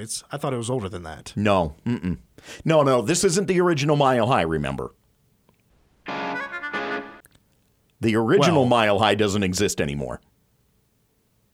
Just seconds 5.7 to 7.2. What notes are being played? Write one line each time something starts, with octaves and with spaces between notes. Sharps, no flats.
F#2 C#3 G#3 D4 F4
B4
C#5
F4
D4
A2 G#3 C#4 D4 F4 G#4
D4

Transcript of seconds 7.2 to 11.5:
the original Well- Mile High doesn't exist anymore.